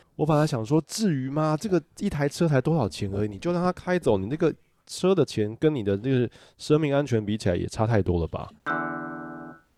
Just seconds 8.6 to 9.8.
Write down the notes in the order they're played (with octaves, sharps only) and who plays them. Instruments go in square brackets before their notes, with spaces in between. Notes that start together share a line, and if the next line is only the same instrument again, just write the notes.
[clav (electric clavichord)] E2 D3 [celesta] E6 F#6 G6